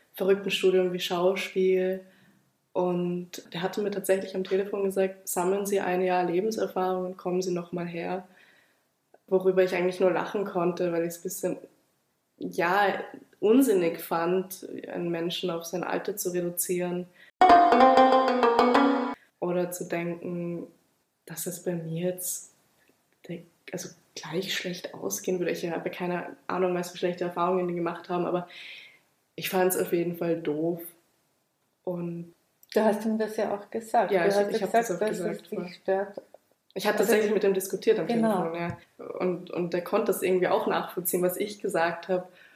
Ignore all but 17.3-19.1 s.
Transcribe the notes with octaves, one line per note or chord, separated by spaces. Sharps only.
F#4
D#4 F4
B3
C4
C4
C4
B3
A#3
B3
B3 C#4